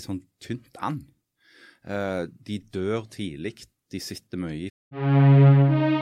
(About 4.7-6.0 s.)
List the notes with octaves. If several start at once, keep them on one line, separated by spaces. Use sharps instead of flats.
C#3
D#4